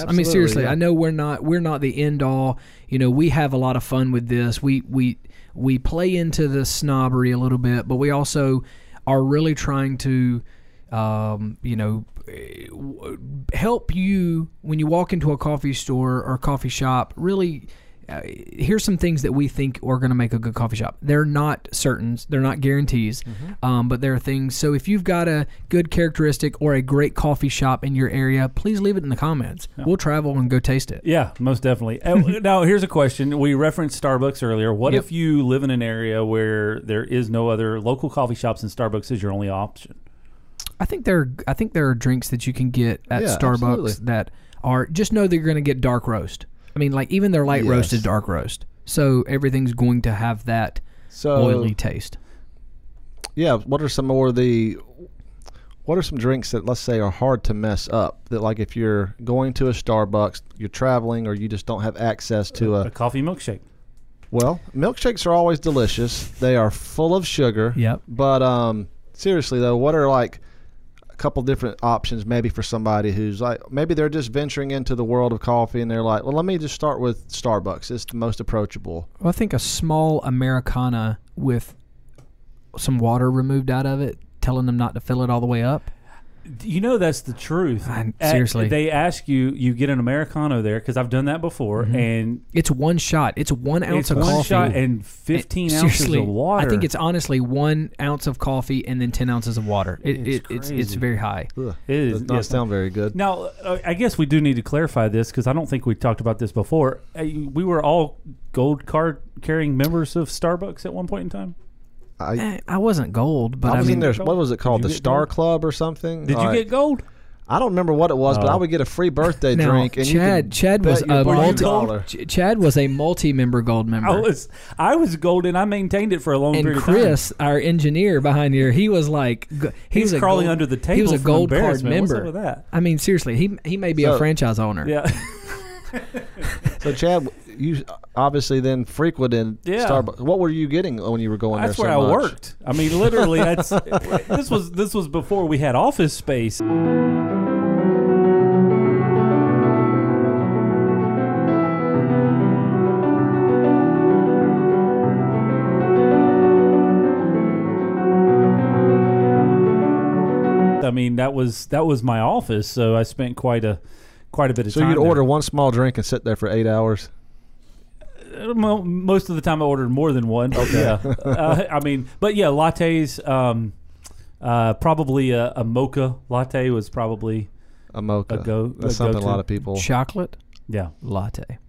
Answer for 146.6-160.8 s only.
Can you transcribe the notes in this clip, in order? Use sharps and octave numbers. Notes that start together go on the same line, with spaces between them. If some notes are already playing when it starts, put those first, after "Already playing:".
Already playing: A2
E3
B3
A2
E4
G3
C4
E3
F#3
B3
F#4
F#3
C3
F#3
A3
C3
F#4
A3
D4
B2
E4
A3
C4
B2
E4
F#3
A3
B2
F#4
A3
C4
E3
E4
E3
B3
C3
B3
E3
G3
A2
F#4
G3
D4
C3
F#4
B3
D4
E3
F#4
G3
B3
D3
F#4
G3
B3
C3
E4
A3
C4
F#3
F#4
B3
D4
F#3
F#4
B3
D4
F#3
C4
E3
A3
A2
F#3
C4
F#4
F#3
B2
F#3
C4
B2
F#4
F#3
B3
D3
F#4
A3
D4
D3
F#3
B3
F#4
F#3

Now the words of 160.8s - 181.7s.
I mean, that was that was my office. So I spent quite a quite a bit of So time. So you'd there. order one small drink and sit there for eight hours. Uh, most of the time I ordered more than one. Okay. Yeah. uh, I mean, but yeah, lattes. Um, uh, probably a, a mocha latte was probably A mocha. A go- That's a something go-to. a lot of people. Chocolate yeah latte.